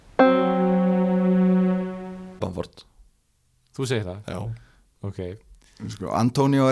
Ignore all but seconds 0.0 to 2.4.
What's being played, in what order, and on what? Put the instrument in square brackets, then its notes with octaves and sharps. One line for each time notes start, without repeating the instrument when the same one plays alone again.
[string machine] F#3 [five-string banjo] C4